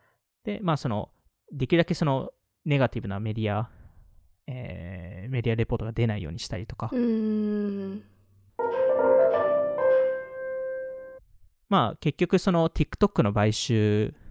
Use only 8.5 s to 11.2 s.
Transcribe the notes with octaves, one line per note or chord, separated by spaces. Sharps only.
A#4
C5
D5
A#4
C5
E5
D5
C5